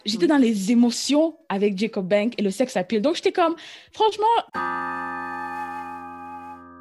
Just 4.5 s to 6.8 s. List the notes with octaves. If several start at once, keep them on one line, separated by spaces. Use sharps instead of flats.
F2 G#5 A5 D6 D#6 G6